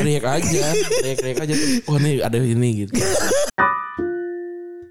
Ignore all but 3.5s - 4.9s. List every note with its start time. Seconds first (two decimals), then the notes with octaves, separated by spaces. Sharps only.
3.58 B5 D6 D#6 F#6 A6 A#6
3.98 F4